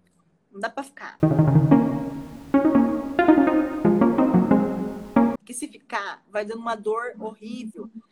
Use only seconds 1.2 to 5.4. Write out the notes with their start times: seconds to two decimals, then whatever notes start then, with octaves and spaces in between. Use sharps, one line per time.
1.23 D#3
1.31 C#3
1.39 D#3
1.47 C#3
1.55 D#3
1.71 A#3 C#4
2.54 C#4
2.65 D#4
2.75 A#3 C#4
3.19 F4
3.28 D#4
3.38 C#4
3.47 C4 D#4
3.85 F3 G#3
4.01 A#3 C#4
4.18 C4 D#4
4.34 F#3 A#3
4.51 G#3 C4
5.16 A#3 C#4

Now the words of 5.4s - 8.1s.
Porque se ficar, vai dando uma dor horrível,